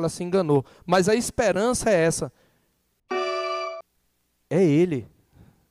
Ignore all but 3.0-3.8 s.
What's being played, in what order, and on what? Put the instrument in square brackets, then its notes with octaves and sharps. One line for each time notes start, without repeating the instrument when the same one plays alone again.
[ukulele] F#4 [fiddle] D5 E5 [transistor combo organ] D6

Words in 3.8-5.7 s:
é ele.